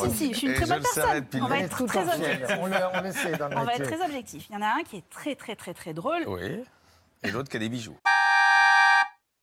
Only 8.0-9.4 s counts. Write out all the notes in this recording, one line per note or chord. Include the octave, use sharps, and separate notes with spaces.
G5 G#5 A#5 D6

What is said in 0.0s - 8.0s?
Si, si, je suis une très bonne personne. On va est être très objectif. On le, on le sait dans le on va être très objectif. Il y en a un qui est très très très très drôle. Oui. Et l'autre qui a des bijoux.